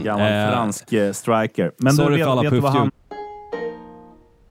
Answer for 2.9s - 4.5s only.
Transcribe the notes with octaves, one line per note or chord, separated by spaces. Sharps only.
G#4
F3 A#3 D#4 A#4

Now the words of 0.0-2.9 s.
Gammal eh, fransk eh, striker. Men sorry du vet, för alla puffljud, han...